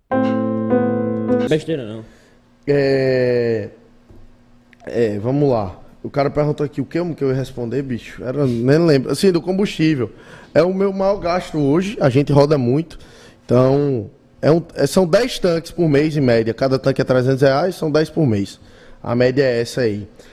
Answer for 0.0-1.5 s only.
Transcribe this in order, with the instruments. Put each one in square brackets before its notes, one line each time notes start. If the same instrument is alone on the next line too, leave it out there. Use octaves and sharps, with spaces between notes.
[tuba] A2 [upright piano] C4
[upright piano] B3
B3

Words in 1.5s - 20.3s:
Tem besteira, não. É... É, vamos lá. O cara perguntou aqui o que, que eu ia responder, bicho. Era, nem lembro. Assim, do combustível. É o meu maior gasto hoje. A gente roda muito. Então, é um, é, são 10 tanques por mês, em média. Cada tanque é 300 reais, são 10 por mês. A média é essa aí.